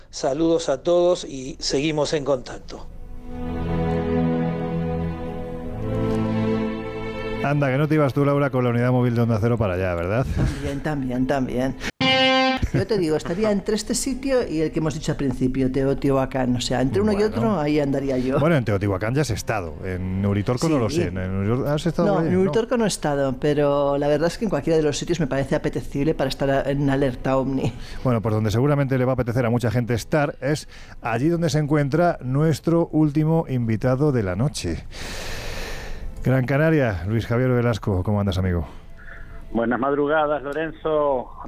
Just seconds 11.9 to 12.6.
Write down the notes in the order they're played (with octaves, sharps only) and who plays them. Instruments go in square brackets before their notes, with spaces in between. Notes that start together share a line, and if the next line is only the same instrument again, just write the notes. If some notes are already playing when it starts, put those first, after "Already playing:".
[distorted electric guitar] C4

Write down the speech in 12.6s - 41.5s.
Yo te digo, estaría entre este sitio y el que hemos dicho al principio, Teotihuacán. O sea, entre uno y otro, ahí andaría yo. Bueno, en Teotihuacán ya has estado. En Uritorco no lo sé. ¿En ¿Has estado no, en Uritorco no. he estado, pero la verdad es que en cualquiera de los sitios me parece apetecible para estar en alerta ovni. Bueno, pues donde seguramente le va a apetecer a mucha gente estar es allí donde se encuentra nuestro último invitado de la noche. Gran Canaria, Luis Javier Velasco, ¿cómo andas, amigo? Buenas madrugadas, Lorenzo,